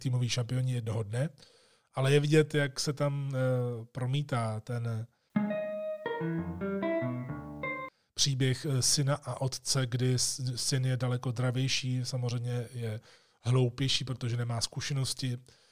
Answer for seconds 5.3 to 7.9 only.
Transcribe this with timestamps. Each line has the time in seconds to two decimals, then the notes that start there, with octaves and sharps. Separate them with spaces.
5.36 G#3
5.50 D#5
6.06 A#4
6.20 E3
6.38 F2
6.61 G3
6.83 E4
7.01 B2
7.29 D2
7.63 C5